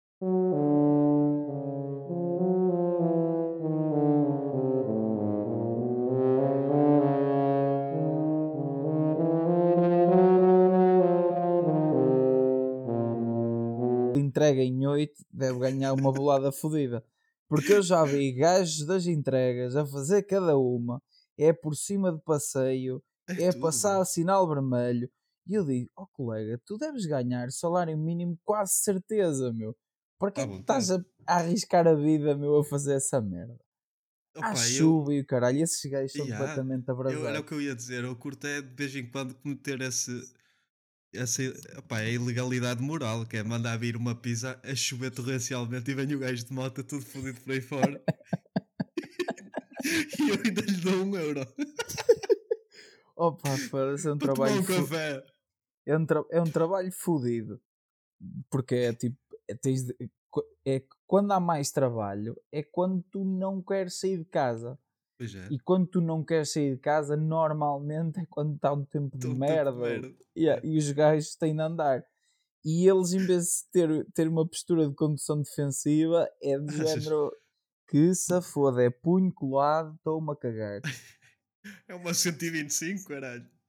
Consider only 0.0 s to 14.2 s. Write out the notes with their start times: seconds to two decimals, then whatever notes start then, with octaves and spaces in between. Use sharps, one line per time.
0.22 F#3
0.53 D3
1.45 C#3
2.07 F3
2.38 F#3
2.69 F3
2.99 E3
3.61 D#3
3.92 D3
4.23 C#3
4.53 C3
4.84 A2
5.16 G#2
5.46 A#2
5.77 B2
6.08 C3
6.39 C#3
6.69 D3
7.00 C#3
7.92 D#3
8.54 C#3
8.85 D#3
9.16 E3
9.46 F3
9.77 F3
10.08 F#3
10.39 F#3
10.70 F#3
11.01 F3
11.32 F3
11.62 D#3
11.93 C3
12.86 A#2
13.16 A#2
13.78 B2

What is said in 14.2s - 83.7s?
ele entrega em 8, deve ganhar uma bolada fodida. Porque eu já vi gajos das entregas a fazer cada uma, é por cima de passeio, é tudo, passar a sinal vermelho. E eu digo, ó colega, tu deves ganhar salário mínimo quase certeza, meu. Para que é que estás a, a arriscar a vida, meu, a fazer essa merda? Opa, eu- chuva e o caralho, esses gajos são completamente Eu, era o abrasados. que eu ia dizer, eu curto é de vez em quando cometer esse, essa opá, é a ilegalidade moral, que é mandar vir uma pizza a chover torrencialmente e vem o gajo de moto tudo fodido por aí fora e eu ainda lhe dou um euro Opa, foda-se, é um para trabalho um café. é um, tra- é um trabalho fodido. Porque é tipo, é, tens de- é que quando há mais trabalho, é quando tu não queres sair de casa. É, E quando tu não queres sair de casa, normalmente é quando está um tempo de Tô- merda. com merda. Yeah, e os gajos têm de andar. E eles, em vez de ter, ter uma postura de condução defensiva, é Achas? género que se foda, é punho colado, estou-me a cagar. É uma 125, caralho.